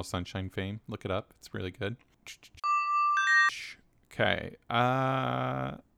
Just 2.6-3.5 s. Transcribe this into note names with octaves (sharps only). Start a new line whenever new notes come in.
D6
G6
A#6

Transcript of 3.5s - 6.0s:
Okay. Uh,